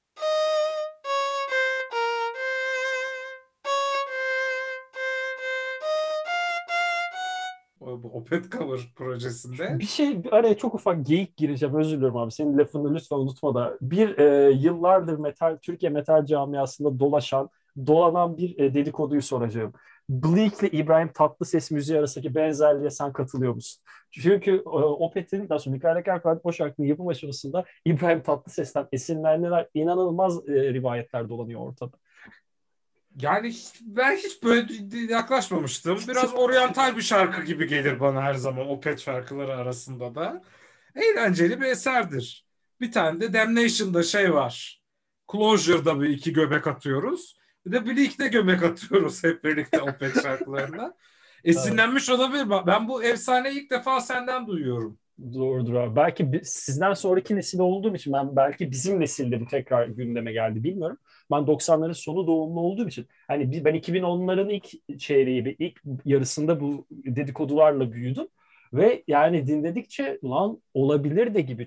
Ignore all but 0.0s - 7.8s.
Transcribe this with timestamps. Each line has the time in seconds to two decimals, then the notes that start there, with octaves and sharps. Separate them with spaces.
0.19 D#5
1.06 C#5
1.50 C5
1.92 A#4
2.36 C5
3.66 C#5
4.09 C5
4.96 C5
5.39 C5
5.82 D#5
6.26 F5
6.69 F5
7.13 F#5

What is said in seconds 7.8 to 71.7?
Bu Opet Cover projesinde. Bir şey araya çok ufak geyik gireceğim. Özür dilerim abi. Senin lafını lütfen unutma da. Bir e, yıllardır metal Türkiye metal camiasında dolaşan dolanan bir e, dedikoduyu soracağım. Bleak ile İbrahim Tatlıses müziği arasındaki benzerliğe sen katılıyor musun? Çünkü e, Opet'in, daha sonra Mikael Ekerfeld o şarkının yapım aşamasında İbrahim Tatlıses'ten esinlenmeler inanılmaz e, rivayetler dolanıyor ortada. Yani ben hiç böyle yaklaşmamıştım. Biraz oryantal bir şarkı gibi gelir bana her zaman Opet şarkıları arasında da. Eğlenceli bir eserdir. Bir tane de Damnation'da şey var. Closure'da bir iki göbek atıyoruz. Bir de Bleak'te göbek atıyoruz hep birlikte Opet şarkılarına. Esinlenmiş olabilir. Ben bu efsane ilk defa senden duyuyorum. Doğrudur abi. Belki sizden sonraki nesil olduğum için ben belki bizim nesilde bu tekrar gündeme geldi bilmiyorum. Ben 90'ların sonu doğumlu olduğum için hani ben 2010'ların ilk çeyreği, ilk yarısında bu dedikodularla büyüdüm. Ve yani dinledikçe lan olabilir de gibi.